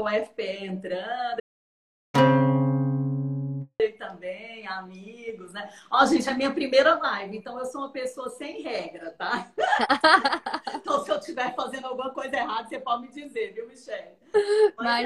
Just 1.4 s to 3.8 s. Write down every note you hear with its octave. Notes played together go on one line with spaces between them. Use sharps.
C#3 C4